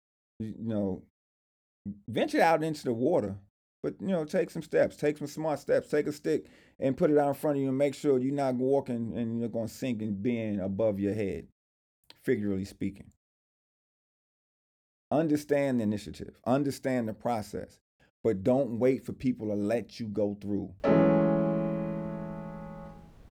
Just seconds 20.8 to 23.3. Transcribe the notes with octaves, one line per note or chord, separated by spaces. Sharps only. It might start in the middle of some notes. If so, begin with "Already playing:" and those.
E3 F#3 G#3 A3 C#4